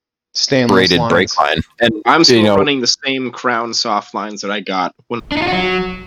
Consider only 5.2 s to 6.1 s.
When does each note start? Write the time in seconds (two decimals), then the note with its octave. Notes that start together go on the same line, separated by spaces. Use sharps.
5.32 D4
5.37 D#4
5.42 F4
5.47 F#4
5.53 F#3